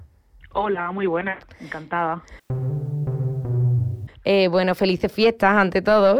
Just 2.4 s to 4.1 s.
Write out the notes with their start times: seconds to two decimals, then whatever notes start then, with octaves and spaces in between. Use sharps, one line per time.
2.50 C3
2.69 D3
3.07 C3
3.45 B2
3.78 G2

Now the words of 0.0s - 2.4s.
Hola, muy buena, encantada.